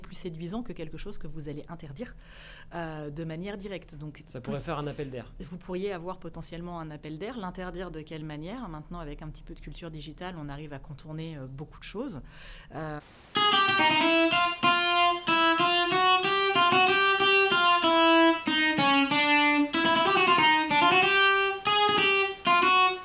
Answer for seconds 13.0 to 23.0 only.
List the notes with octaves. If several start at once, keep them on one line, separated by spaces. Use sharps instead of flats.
G#4
G4
G4
D#4
D#4
E4
F4
F4
E4
F4
F#4
G4
F4
F#4
G4
G4
F4
E4
D#4
C#4
D4
E4
E4
E4
G4
F#4
F4
D#4
D4
F4
F#4
G4
G#4
G#4
G4
F4
F#4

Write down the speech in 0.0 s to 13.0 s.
plus séduisant que quelque chose que vous allez interdire de manière directe. Donc, ça pourrait faire un appel d'air. Vous pourriez avoir potentiellement un appel d'air, l'interdire de quelle manière? Maintenant, avec un petit peu de culture digitale, on arrive à contourner beaucoup choses.